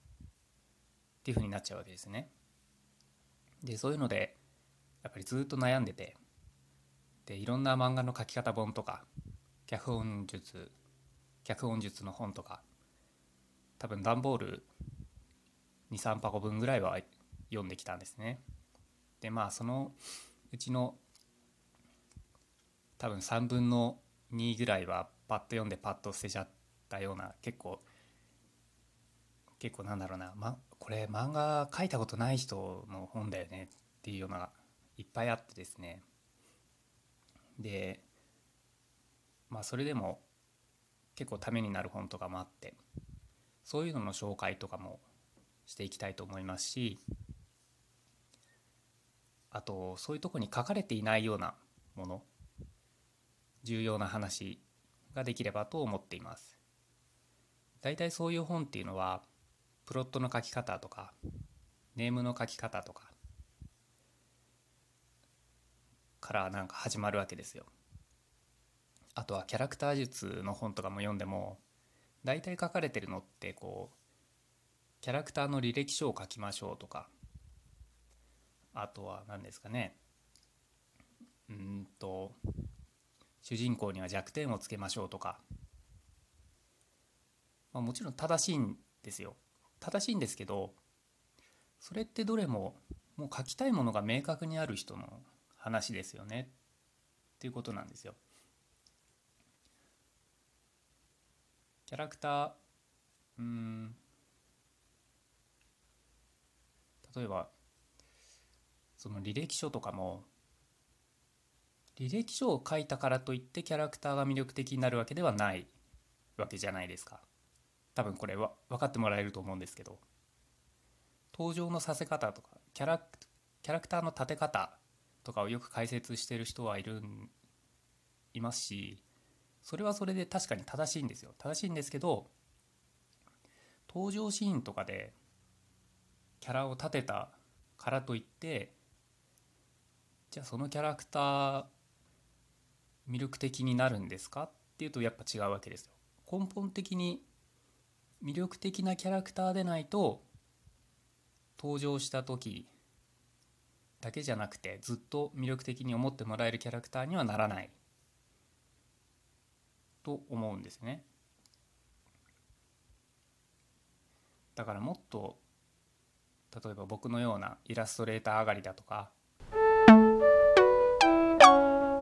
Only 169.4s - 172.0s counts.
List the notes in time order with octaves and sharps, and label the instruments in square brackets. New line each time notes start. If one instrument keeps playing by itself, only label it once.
[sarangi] A4
[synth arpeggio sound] A3
[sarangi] D5
[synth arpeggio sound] F#4 [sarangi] B4
[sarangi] E4 [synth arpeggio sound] G5
[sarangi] C#4 [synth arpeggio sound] C#5 F#5 C#6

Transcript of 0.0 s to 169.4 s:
う？っていうふうになっちゃうわけですね。でそういうのでやっぱりずっと悩んでてでいろんな漫画の書き方本とか脚本術脚本術の本とか多分段ボール 23箱分ぐらいは 読んできたんですね。でまあそのうちの 多分3分の 2ぐらいはパッと読んでパッと捨てちゃっ たような結構結構なんだろうな、ま、これ漫画描いたことない人の本だよねっていうようなのがいっぱいあってですね。でまあそれでも結構ためになる本とかもあってそういうのの紹介とかもしていきたいと思いますしあとそういうとこに書かれていないようなもの重要な話ができればと思っています。大体そういう本っていうのはプロットの書き方とかネームの書き方とかからなんか始まるわけですよ。あとはキャラクター術の本とかも読んでも大体書かれてるのってこうキャラクターの履歴書を書きましょうとかあとは何ですかねうんと主人公には弱点をつけましょうとか、まあ、もちろん正しいんですよ。正しいんですけどそれってどれももう書きたいものが明確にある人の話ですよね。っていうことなんですよ。キャラクターうん例えばその履歴書とかも履歴書を書いたからといってキャラクターが魅力的になるわけではないわけじゃないですか。多分これは分かってもらえると思うんですけど。登場のさせ方とかキャラキャラクターの立て方とかをよく解説してる人はいるんいますしそれはそれで確かに正しいんですよ。正しいんですけど登場シーンとかでキャラを立てたからといってじゃあそのキャラクター魅力的になるんですかっていうとやっぱ違うわけですよ。根本的に魅力的なキャラクターでないと登場した時だけじゃなくてずっと魅力的に思ってもらえるキャラクターにはならないと思うんですね。だからもっと例えば僕のようなイラストレーター上がりだとか